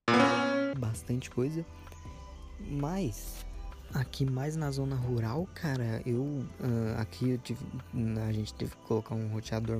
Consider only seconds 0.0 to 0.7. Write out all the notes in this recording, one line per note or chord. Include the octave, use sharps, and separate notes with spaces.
A#2
B3
C#4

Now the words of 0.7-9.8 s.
bastante coisa. Mas aqui mais na zona rural, cara, eu uh, aqui eu tive, a gente teve que colocar um roteador